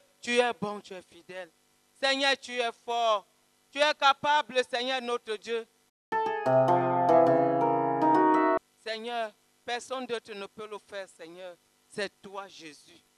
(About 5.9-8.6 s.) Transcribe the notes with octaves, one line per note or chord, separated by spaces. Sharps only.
A4
G#4
C3
F3
E3
C#3
A#4
D#4
F#4
E5